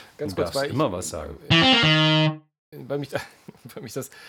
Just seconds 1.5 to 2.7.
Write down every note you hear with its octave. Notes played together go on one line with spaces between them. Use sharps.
E3
C4
A#3
D#3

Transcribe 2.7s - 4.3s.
Weil mich, weil mich das